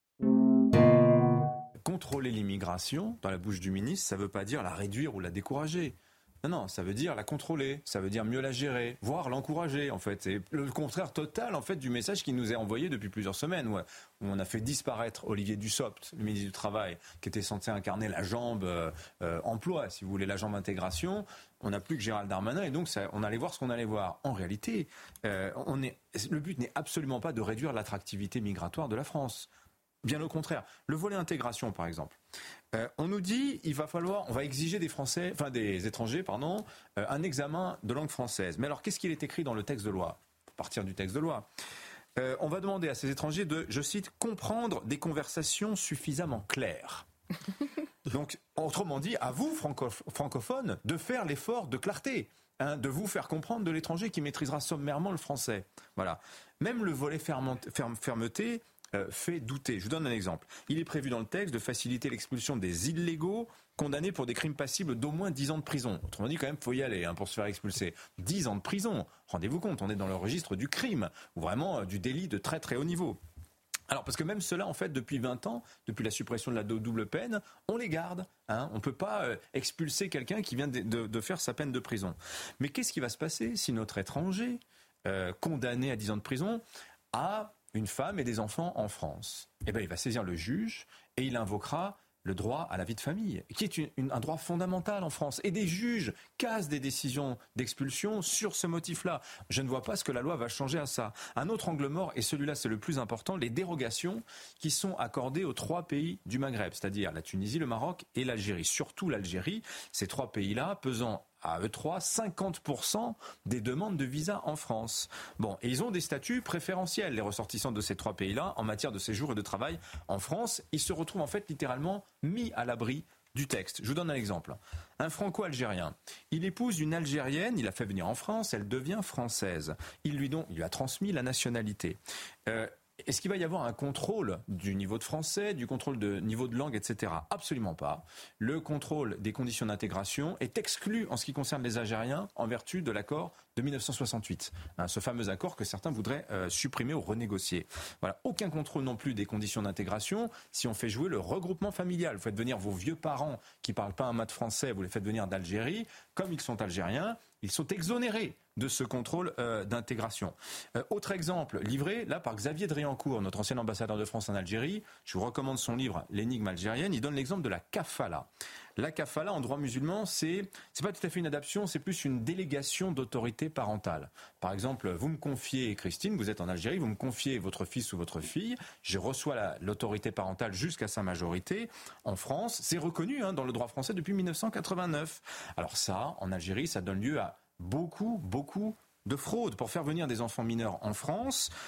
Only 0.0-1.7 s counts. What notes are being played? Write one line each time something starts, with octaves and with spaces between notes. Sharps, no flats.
C3 A3
B2 D3 A#3 F4 D#5
D#5 F#5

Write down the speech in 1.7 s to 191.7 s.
Contrôler l'immigration, dans la bouche du ministre, ça ne veut pas dire la réduire ou la décourager. Non, non, ça veut dire la contrôler, ça veut dire mieux la gérer, voire l'encourager, en fait. C'est le contraire total, en fait, du message qui nous est envoyé depuis plusieurs semaines, où, on a fait disparaître Olivier Dussopt, le ministre du Travail, qui était censé incarner la jambe euh, euh, emploi, si vous voulez, la jambe intégration. On n'a plus que Gérald Darmanin, et donc on allait voir ce qu'on allait voir. En réalité, euh, on est, le but n'est absolument pas de réduire l'attractivité migratoire de la France. Bien au contraire. Le volet intégration, par exemple. Euh, on nous dit il va falloir, on va exiger des Français, enfin des étrangers, pardon, euh, un examen de langue française. Mais alors, qu'est-ce qu'il est écrit dans le texte de loi? À partir du texte de loi. Euh, on va demander à ces étrangers de, je cite, comprendre des conversations suffisamment claires. Donc, autrement dit, à vous, francophones, de faire l'effort de clarté. Hein, de vous faire comprendre de l'étranger qui maîtrisera sommairement le français. Voilà. Même le volet fermeté fait douter. Je vous donne un exemple. Il est prévu dans le texte de faciliter l'expulsion des illégaux condamnés pour des crimes passibles d'au moins 10 ans de prison. Autrement dit, quand même, faut y aller hein, pour se faire expulser. 10 ans de prison. Rendez-vous compte, on est dans le registre du crime, ou vraiment euh, du délit de très très haut niveau. Alors, parce que même cela, en fait, depuis 20 ans, depuis la suppression de la double peine, on les garde. Hein. On ne peut pas euh, expulser quelqu'un qui vient de, faire sa peine de prison. Mais qu'est-ce qui va se passer si notre étranger, condamné à 10 ans de prison, a une femme et des enfants en France, eh ben, il va saisir le juge et il invoquera le droit à la vie de famille, qui est un droit fondamental en France. Et des juges cassent des décisions d'expulsion sur ce motif-là. Je ne vois pas ce que la loi va changer à ça. Un autre angle mort, et celui-là c'est le plus important, les dérogations qui sont accordées aux trois pays du Maghreb, c'est-à-dire la Tunisie, le Maroc et l'Algérie. Surtout l'Algérie, ces trois pays-là pesant à eux trois 50% des demandes de visa en France. Bon, et ils ont des statuts préférentiels, les ressortissants de ces trois pays-là, en matière de séjour et de travail en France. Ils se retrouvent en fait littéralement mis à l'abri du texte. Je vous donne un exemple. Un franco-algérien, il épouse une algérienne, il a fait venir en France, elle devient française. Il lui, donc, il lui a transmis la nationalité. Euh, est-ce qu'il va y avoir un contrôle du niveau de français, du contrôle de niveau de langue, etc. Absolument pas. Le contrôle des conditions d'intégration est exclu en ce qui concerne les Algériens en vertu de l'accord de 1968. Hein, ce fameux accord que certains voudraient euh, supprimer ou renégocier. Voilà. Aucun contrôle non plus des conditions d'intégration si on fait jouer le regroupement familial. Vous faites venir vos vieux parents qui parlent pas un mot de français, vous les faites venir d'Algérie. Comme ils sont algériens, ils sont exonérés de ce contrôle euh, d'intégration. Euh, autre exemple, livré là par Xavier Driancourt, notre ancien ambassadeur de France en Algérie. Je vous recommande son livre L'énigme algérienne. Il donne l'exemple de la kafala. La kafala en droit musulman, c'est c'est pas tout à fait une adaptation, c'est plus une délégation d'autorité parentale. Par exemple, vous me confiez Christine, vous êtes en Algérie, vous me confiez votre fils ou votre fille, je reçois l'autorité parentale jusqu'à sa majorité. En France, c'est reconnu hein, dans le droit français depuis 1989. Alors ça, en Algérie, ça donne lieu à beaucoup, beaucoup de fraude pour faire venir des enfants mineurs en France